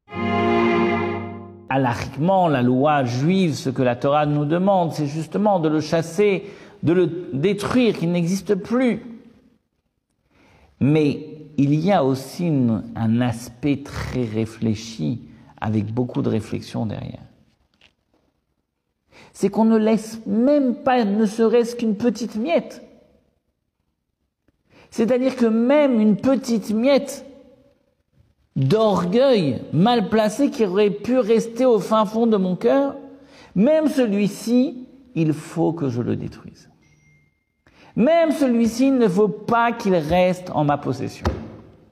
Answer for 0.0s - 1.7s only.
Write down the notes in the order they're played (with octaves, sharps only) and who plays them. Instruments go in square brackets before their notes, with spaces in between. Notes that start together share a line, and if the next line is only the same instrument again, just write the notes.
[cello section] G2 F3 A#3 F4 G#4